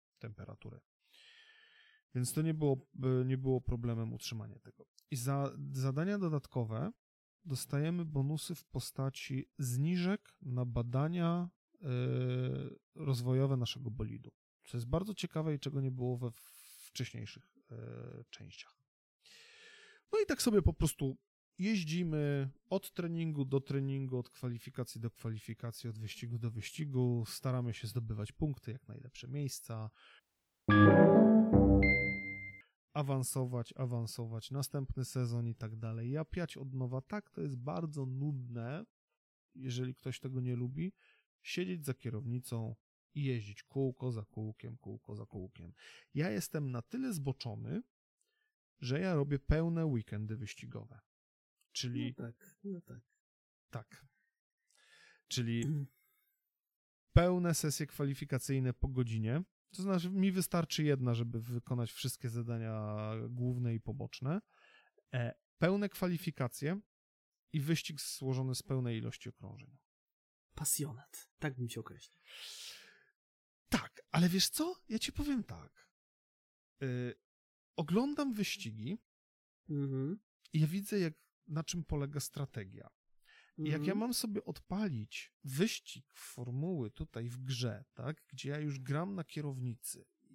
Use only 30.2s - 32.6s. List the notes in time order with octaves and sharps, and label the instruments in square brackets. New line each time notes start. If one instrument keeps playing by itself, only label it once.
[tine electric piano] G#2 D6 G#6
E3 G3 C#4
A3
C2 G2
C7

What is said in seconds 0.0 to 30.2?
temperatury. Więc to nie było, nie było problemem utrzymania tego. I za zadania dodatkowe dostajemy bonusy w postaci zniżek na badania yy, rozwojowe naszego bolidu. Co jest bardzo ciekawe i czego nie było we wcześniejszych yy, częściach. No i tak sobie po prostu jeździmy od treningu do treningu, od kwalifikacji do kwalifikacji, od wyścigu do wyścigu, staramy się zdobywać punkty, jak najlepsze miejsca,